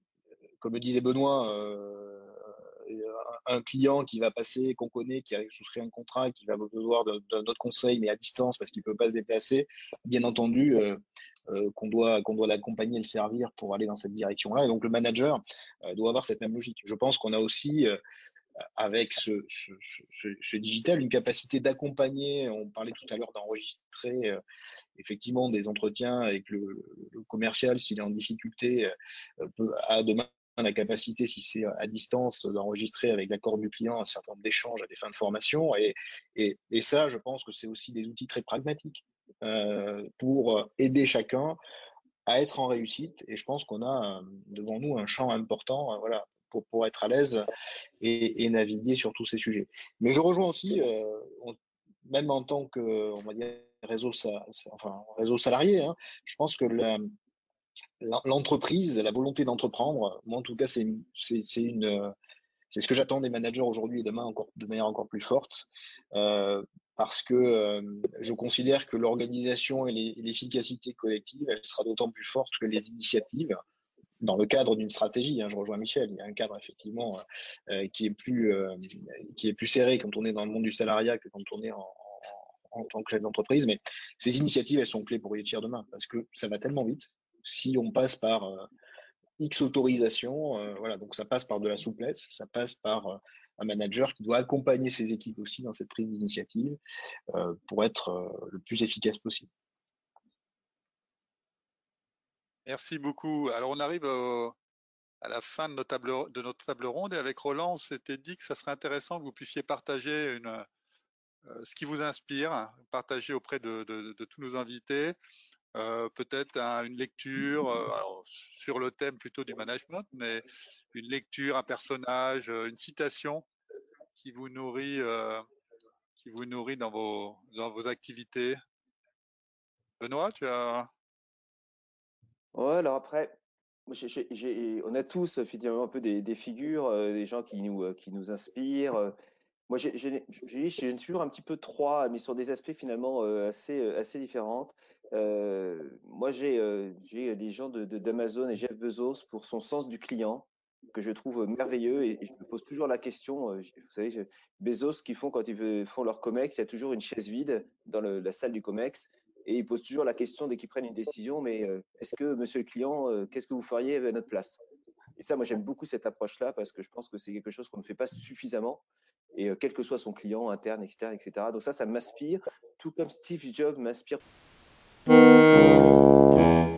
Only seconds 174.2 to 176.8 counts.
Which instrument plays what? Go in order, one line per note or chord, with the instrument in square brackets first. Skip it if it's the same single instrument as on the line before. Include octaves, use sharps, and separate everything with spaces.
[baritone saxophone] D#3 [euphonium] B3
[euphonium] C#2
[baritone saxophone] E2